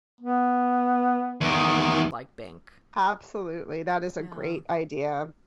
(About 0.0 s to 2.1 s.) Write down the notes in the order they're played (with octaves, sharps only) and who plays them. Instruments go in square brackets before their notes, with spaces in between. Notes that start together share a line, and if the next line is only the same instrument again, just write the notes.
[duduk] B3
[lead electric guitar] E2 D#3